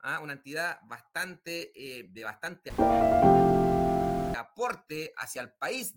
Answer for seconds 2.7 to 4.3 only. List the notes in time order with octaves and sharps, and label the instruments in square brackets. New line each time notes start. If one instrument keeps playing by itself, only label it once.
[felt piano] A#3 E4 A#4 D5 [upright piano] G5
[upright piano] F5
E5
F5
[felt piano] C3 F3 A3 E4 G4 [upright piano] G5